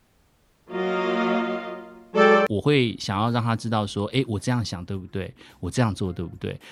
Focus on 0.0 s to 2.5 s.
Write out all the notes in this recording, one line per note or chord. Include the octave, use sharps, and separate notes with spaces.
F#3 A#3 F4 D#5 F5
F#3 G#3 A4 D5 G5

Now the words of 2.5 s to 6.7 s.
我会想要让他知道说，诶，我这样想对不对？我这样做对不对？